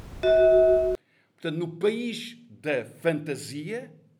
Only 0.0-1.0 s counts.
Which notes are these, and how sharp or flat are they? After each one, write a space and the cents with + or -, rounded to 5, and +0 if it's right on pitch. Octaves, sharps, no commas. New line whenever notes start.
F#4 +0 E5 -45